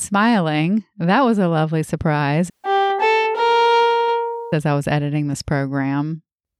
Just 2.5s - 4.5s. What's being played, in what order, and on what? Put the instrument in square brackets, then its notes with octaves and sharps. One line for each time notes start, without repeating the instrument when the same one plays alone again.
[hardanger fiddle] G4
A4
A#4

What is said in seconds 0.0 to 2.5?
smiling. That was a lovely surprise